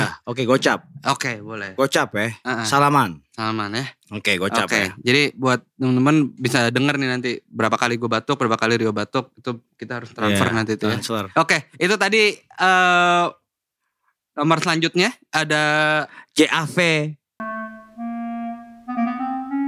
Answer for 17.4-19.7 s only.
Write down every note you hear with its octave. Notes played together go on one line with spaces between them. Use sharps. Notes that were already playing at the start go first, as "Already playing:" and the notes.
Already playing: A3
A#3
B3
A#3
B3
C4
C#4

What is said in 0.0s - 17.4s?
sudah. Oke gocap. Oke boleh. Gocap ya. Heeh. Salaman. Salaman ya. Oke gocap Oke. ya. Jadi buat teman-teman bisa denger nih nanti berapa kali gue batuk, berapa kali Rio batuk itu kita harus transfer Iya, nanti itu ya. Transfer. Oke, itu tadi eh nomor selanjutnya ada JAV